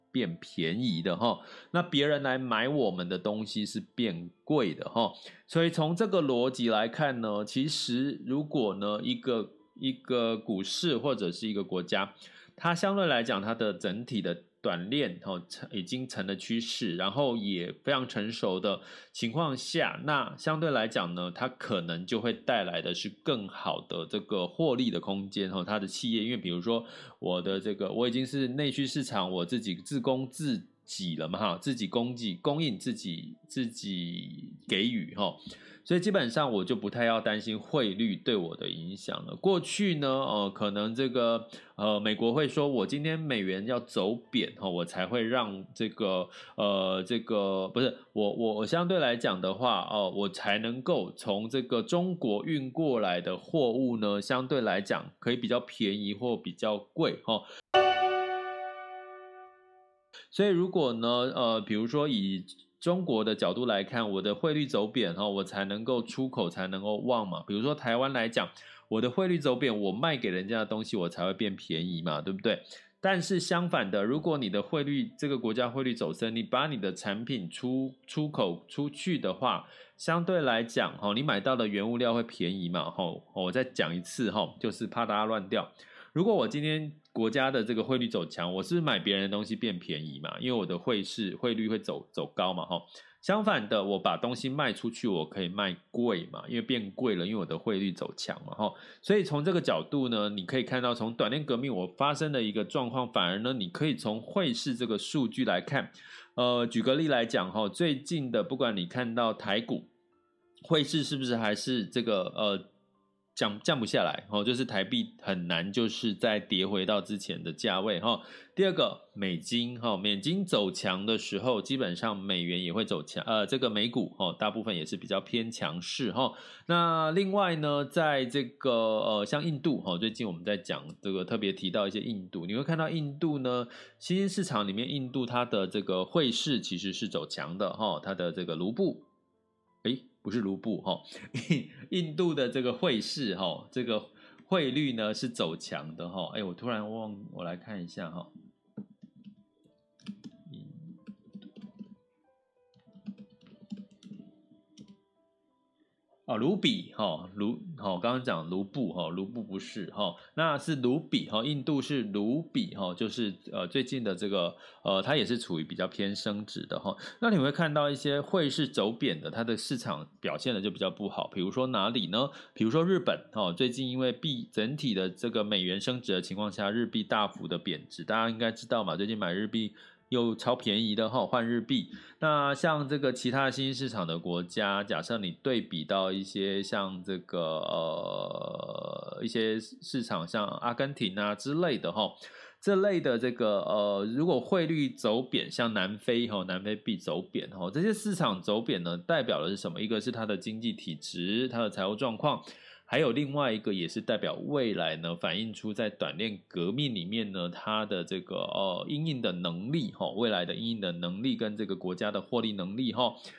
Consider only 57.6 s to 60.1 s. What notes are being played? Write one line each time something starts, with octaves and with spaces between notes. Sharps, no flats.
F#4 D5 F#5 E7 F#7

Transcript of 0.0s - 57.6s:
变便宜的哈，那别人来买我们的东西是变贵的哈，所以从这个逻辑来看呢，其实如果呢一个一个股市或者是一个国家，它相对来讲它的整体的。短链哦，成已经成了趋势，然后也非常成熟的情况下，那相对来讲呢，它可能就会带来的是更好的这个获利的空间哦。它的企业，因为比如说我的这个我已经是内需市场，我自己自供自给了嘛哈，自己供给供应自己自己给予哈。所以基本上我就不太要担心汇率对我的影响了。过去呢，呃，可能这个呃，美国会说我今天美元要走贬哈，我才会让这个呃，这个不是我我我相对来讲的话哦，我才能够从这个中国运过来的货物呢，相对来讲可以比较便宜或比较贵哈。